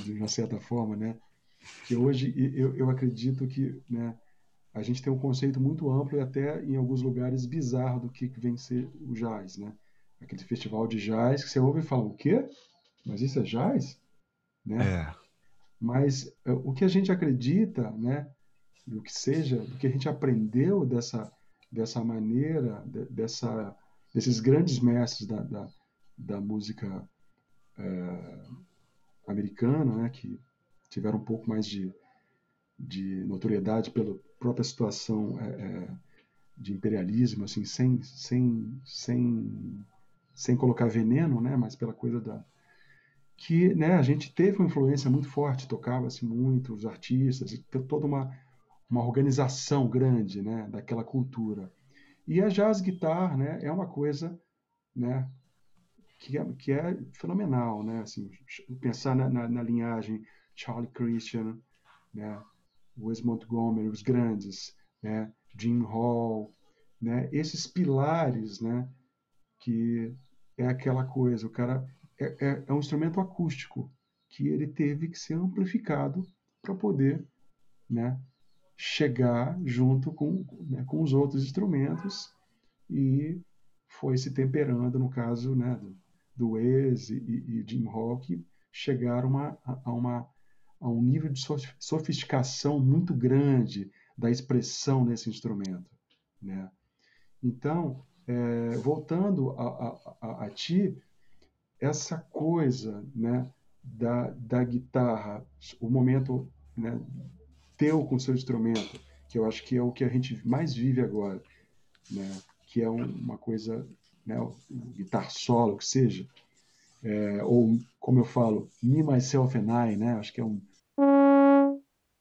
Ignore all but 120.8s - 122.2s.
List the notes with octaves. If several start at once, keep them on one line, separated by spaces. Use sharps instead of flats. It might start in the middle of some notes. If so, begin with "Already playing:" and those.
C#4